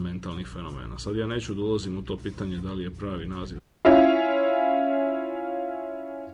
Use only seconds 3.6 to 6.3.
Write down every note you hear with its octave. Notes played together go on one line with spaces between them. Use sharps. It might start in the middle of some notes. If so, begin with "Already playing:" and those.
C#4 E4 F4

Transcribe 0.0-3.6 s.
mentalnih fenomena. Sad ja neću da ulazim u to pitanje da li je pravi naziv